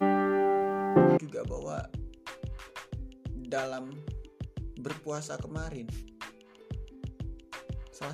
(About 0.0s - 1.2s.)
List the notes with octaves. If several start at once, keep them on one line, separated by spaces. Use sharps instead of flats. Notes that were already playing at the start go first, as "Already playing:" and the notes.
Already playing: G3 D4 G4
D3 F3 C4 G4